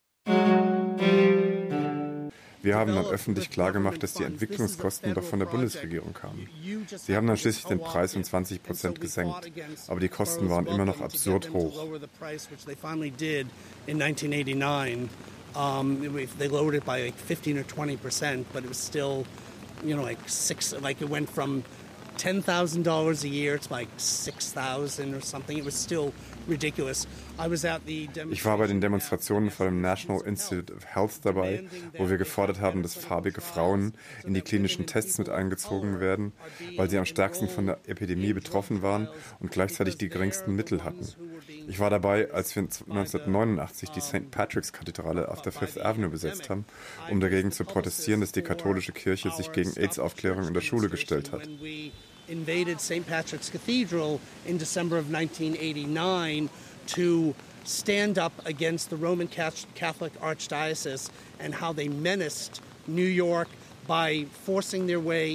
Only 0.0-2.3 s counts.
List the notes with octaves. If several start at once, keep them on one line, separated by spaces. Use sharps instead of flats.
F#3 G#3
F3 G3
D3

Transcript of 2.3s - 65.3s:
Wir haben dann öffentlich klargemacht, dass die Entwicklungskosten doch von der Bundesregierung kamen. Sie haben dann schließlich den Preis um 20 Prozent gesenkt, aber die Kosten waren immer noch absurd hoch. Um, they lowered it by like 15 or 20 percent, but it was still, you know, like six, like it went from $10,000 a year to like 6,000 or something. It was still. Ich war bei den Demonstrationen vor dem National Institute of Health dabei, wo wir gefordert haben, dass farbige Frauen in die klinischen Tests mit eingezogen werden, weil sie am stärksten von der Epidemie betroffen waren und gleichzeitig die geringsten Mittel hatten. Ich war dabei, als wir 1989 die St. Patrick's Kathedrale auf der Fifth Avenue besetzt haben, um dagegen zu protestieren, dass die katholische Kirche sich gegen AIDS-Aufklärung in der Schule gestellt hat. Invaded St. Patrick's Cathedral in December of 1989 to stand up against the Roman Catholic Archdiocese and how they menaced New York by forcing their way